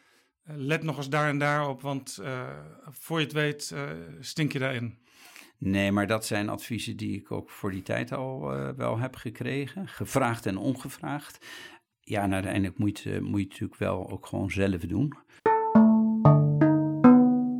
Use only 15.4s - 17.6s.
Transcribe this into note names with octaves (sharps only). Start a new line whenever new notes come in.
A4
A3
D3
D#4
B3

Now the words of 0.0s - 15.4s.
let nog eens daar en daar op, want uh, voor je het weet uh, stink je daarin. Nee, maar dat zijn adviezen die ik ook voor die tijd al uh, wel heb gekregen. Gevraagd en ongevraagd. Ja, en uiteindelijk moet je, moet je het natuurlijk wel ook gewoon zelf doen.